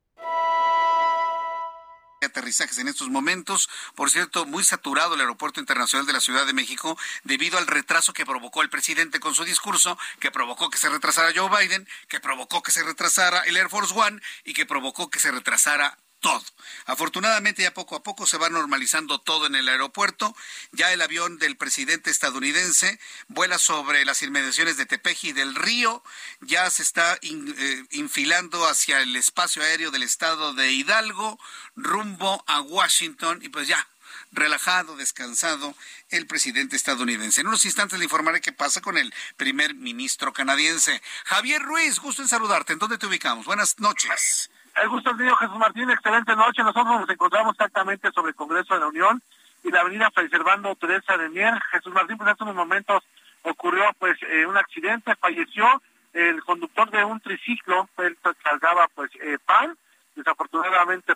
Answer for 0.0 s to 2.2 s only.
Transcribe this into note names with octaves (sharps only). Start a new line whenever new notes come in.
E5 B5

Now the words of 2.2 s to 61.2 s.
aterrizajes en estos momentos. Por cierto, muy saturado el Aeropuerto Internacional de la Ciudad de México debido al retraso que provocó el presidente con su discurso, que provocó que se retrasara Joe Biden, que provocó que se retrasara el Air Force One y que provocó que se retrasara todo. Afortunadamente ya poco a poco se va normalizando todo en el aeropuerto. Ya el avión del presidente estadounidense vuela sobre las inmediaciones de Tepeji del Río. Ya se está eh, infilando hacia el espacio aéreo del estado de Hidalgo, rumbo a Washington y pues ya relajado, descansado el presidente estadounidense. En unos instantes le informaré qué pasa con el primer ministro canadiense. Javier Ruiz, gusto en saludarte. ¿En dónde te ubicamos? Buenas noches. El gusto mío, Jesús Martín. Excelente noche. Nosotros nos encontramos exactamente sobre el Congreso de la Unión y la avenida Fray Servando Teresa de Mier. Jesús Martín, pues en estos momentos ocurrió pues eh, un accidente, falleció el conductor de un triciclo, él cargaba pues eh, pan, desafortunadamente